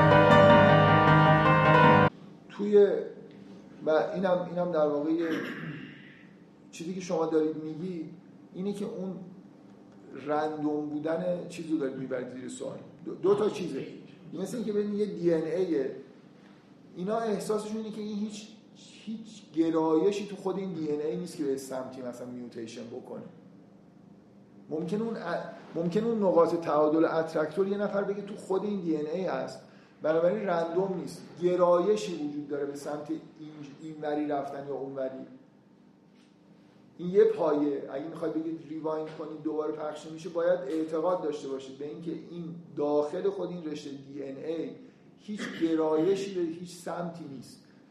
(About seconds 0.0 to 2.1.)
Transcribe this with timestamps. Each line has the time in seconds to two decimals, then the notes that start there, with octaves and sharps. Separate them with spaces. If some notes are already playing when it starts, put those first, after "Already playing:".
Already playing: G#2 D#3 D5
0.11 D#3 B4
0.30 G#2 D5
0.50 G#2
0.69 D#3
0.88 D#3
1.07 D#3
1.26 D#3
1.45 D#3 C5
1.65 D#3
1.74 B4
1.84 G#2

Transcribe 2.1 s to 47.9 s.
توی و اینم اینم در واقع چیزی که شما دارید میگی اینه که اون رندوم بودن چیزی رو دارید می‌برید زیر سوال. دو, دو تا چیزه. مثل اینکه ببینید یه دی ان ایه اینا احساسشون اینه که این هیچ هیچ گرایشی تو خود این دی ان ای نیست که به سمتی مثلا میوتیشن بکنه. ممکن اون ممکن اون نقاط تعادل اترکتور یه نفر بگه تو خود این دی ان ای هست. بنابراین رندوم نیست. گرایشی وجود داره به سمت این وری رفتن یا اون وری. این یه پایه. اگه می‌خواید بگید ریوایند کنید دوباره پخش میشه باید اعتقاد داشته باشید به اینکه این داخل خود این رشته دی ان ای هیچ گرایشی به هیچ سمتی نیست.